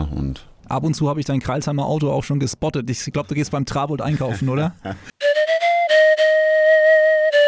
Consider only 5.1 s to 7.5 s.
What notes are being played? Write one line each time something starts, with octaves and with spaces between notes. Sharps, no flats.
D5
D#5
E5
F5
D#5
D#5
D5